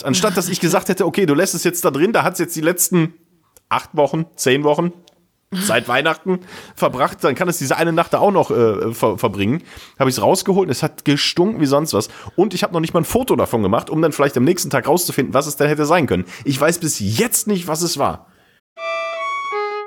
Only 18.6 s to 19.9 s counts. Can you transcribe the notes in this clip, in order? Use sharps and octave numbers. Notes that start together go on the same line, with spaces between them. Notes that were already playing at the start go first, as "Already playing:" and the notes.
E5 D6
C#6
G#4